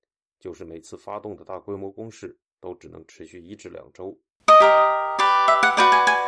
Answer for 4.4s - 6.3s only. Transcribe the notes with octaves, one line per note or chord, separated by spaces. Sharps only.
D#5
G4 A#4 D#5
G4 B4 D5
E5
F#5
F#4 B4 D5 G5
G#5
G#5